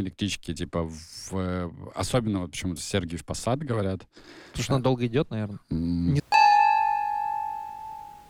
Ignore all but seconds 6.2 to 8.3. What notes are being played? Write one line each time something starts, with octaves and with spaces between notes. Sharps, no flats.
G#5 A5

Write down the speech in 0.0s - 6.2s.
электрички, типа, в, особенно вот почему-то Сергиев Посад, говорят. Потому что она долго идет, наверное. Не